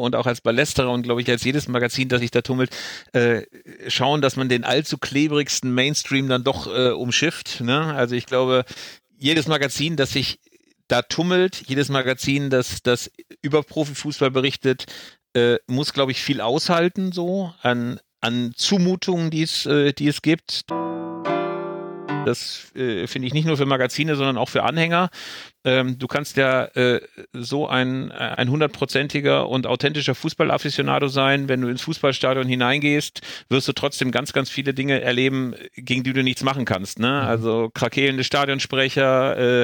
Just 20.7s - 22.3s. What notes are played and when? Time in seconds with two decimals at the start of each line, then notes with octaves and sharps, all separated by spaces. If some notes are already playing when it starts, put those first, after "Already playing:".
Already playing: A2 F3 B3 E4 D5
21.25 E3 G3 D4 F4 D5
22.08 D3 G3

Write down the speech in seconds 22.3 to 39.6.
Das äh, finde ich nicht nur für Magazine, sondern auch für Anhänger. Ähm, du kannst ja äh, so ein ein hundertprozentiger und authentischer Fußballafficionado sein. Wenn du ins Fußballstadion hineingehst, wirst du trotzdem ganz, ganz viele Dinge erleben, gegen die du nichts machen kannst. Ne? Mhm. Also krakelende Stadionsprecher,